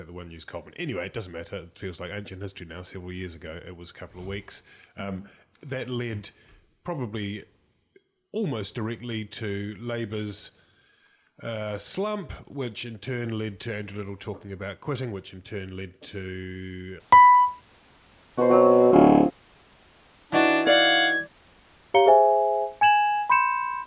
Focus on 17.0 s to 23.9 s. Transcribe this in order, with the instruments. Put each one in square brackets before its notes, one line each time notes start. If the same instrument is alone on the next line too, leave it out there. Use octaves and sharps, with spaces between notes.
[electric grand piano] B5
[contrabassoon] B2 [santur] F#4 C5
[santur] F#3 C4 F#4
[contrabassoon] D1 [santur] F4 G#4
[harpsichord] E3 D#4 F#4 [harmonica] D4
[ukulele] D5 [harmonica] F5 F#5 [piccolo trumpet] G#6
[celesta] G4 C#5 F5 A#5 C#7 G7
G#4 C5 E5 G#5
G#5 G#6 E7 F#7
B5 C6 G6 C#7 E7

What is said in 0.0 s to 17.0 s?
that the one news Colmar? Anyway, it doesn't matter. It feels like ancient history now. Several years ago, it was a couple of weeks. Um, that led probably almost directly to Labour's uh, slump, which in turn led to Andrew Little talking about quitting, which in turn led to